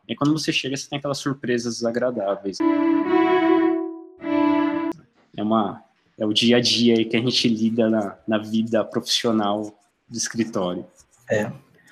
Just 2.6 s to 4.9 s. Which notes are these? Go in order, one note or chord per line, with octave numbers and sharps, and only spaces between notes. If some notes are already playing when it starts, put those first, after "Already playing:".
Already playing: D4 E4
E4 F#4
D4 E4